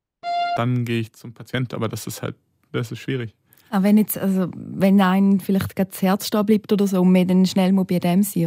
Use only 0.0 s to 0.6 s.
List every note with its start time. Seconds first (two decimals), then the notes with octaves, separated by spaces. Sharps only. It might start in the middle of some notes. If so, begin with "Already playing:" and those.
0.24 F5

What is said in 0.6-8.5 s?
dann gehe ich zum Patient. Aber das ist halt, das ist schwierig. Aber wenn jetzt, also wenn einem vielleicht das Herz stehen bleibt oder so, und man dann schnell mal bei dem sein,